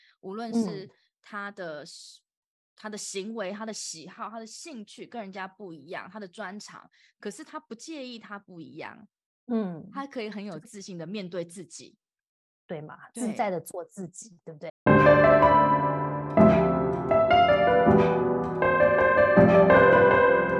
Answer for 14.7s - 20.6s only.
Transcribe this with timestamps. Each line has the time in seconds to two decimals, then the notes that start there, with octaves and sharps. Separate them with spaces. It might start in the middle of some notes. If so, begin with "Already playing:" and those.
14.86 D2 D3 G3 C5
15.06 D5
15.24 E5
15.42 B5
16.37 D2 C3 F3 E5
17.11 E5
17.31 F5
17.48 D5
17.67 B4
17.86 E2 B2 G3
18.62 C5
18.80 D5
18.98 C5
19.17 D5
19.36 C2 C3 F3 D5
19.55 D5
19.70 C5
19.74 B4
19.93 B4
20.11 C5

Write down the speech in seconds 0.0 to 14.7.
无论是他的、嗯、他的行为、他的喜好、他的兴趣跟人家不一样，他的专长，可是他不介意他不一样，嗯，他可以很有自信的面对自己，对嘛？自在的做自己，对不对？